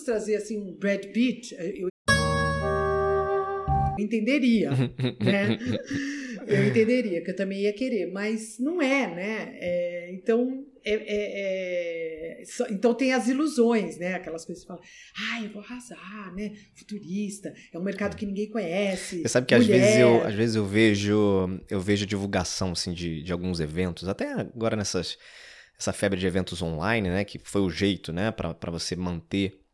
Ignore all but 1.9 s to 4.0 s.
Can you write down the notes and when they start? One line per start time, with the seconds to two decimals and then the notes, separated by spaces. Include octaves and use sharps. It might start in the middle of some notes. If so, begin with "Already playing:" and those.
2.08 D#2 A2 D#3 C#5
2.61 G4 D#5
3.68 E1 C#2 G5